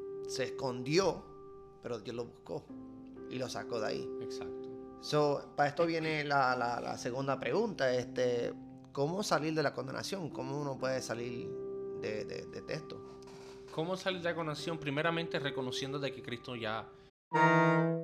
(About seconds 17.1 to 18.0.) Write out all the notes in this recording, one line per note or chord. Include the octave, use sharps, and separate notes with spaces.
D#3 E3 A#5